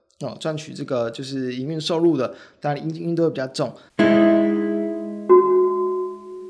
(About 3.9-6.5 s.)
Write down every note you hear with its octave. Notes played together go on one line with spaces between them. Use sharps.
G#3 D#4 E4
F#4